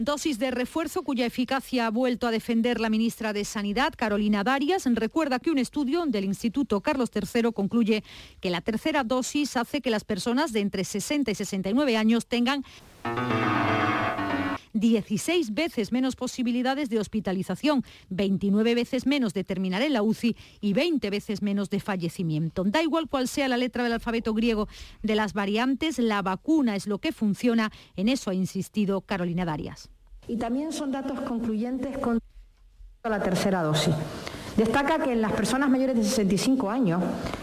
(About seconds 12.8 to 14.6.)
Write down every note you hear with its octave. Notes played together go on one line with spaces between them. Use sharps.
A#2
B2
A2
G#2
G2
A2
G#2
G2
F#2